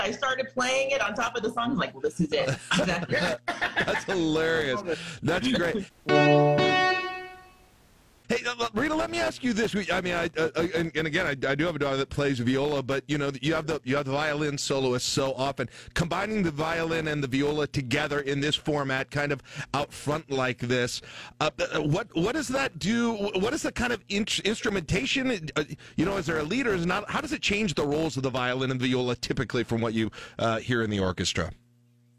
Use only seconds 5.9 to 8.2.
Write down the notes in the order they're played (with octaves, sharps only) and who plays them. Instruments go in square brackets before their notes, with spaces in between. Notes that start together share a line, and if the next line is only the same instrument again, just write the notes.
[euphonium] D3 [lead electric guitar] F#4
[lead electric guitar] F#4